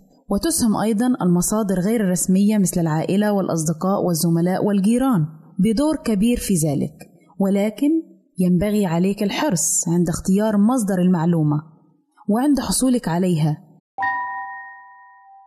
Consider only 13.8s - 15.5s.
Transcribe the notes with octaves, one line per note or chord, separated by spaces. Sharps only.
G5 B5 A#6